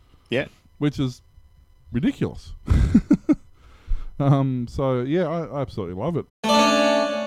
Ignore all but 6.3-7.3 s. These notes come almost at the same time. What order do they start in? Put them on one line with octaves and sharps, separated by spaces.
A3 D5 D4 C#4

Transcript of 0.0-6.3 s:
Yeah. which is ridiculous. um, so yeah, I, I absolutely love it.